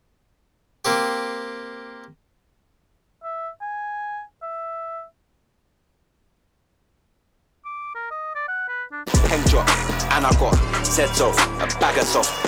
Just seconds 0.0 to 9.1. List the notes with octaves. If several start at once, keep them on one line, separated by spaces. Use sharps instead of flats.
A#3 C4 G4
E5
G#5
E5
D6
A#4
D#5
D5
F#5
B4
D4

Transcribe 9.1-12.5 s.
pen drop, and I got sets off, a bag of soft,